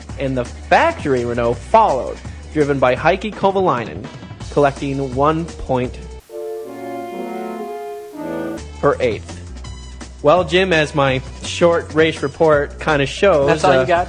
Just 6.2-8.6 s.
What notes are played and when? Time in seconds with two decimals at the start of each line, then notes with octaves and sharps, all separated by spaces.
6.30 F4 A4 D5
6.64 A#2 C#4 F4 F#4
7.12 F#3 A3 B3
7.58 G#4
8.13 E2 A2 D4 D#4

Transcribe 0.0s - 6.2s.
and the factory Renault followed, driven by Heikki Kovalainen, collecting one point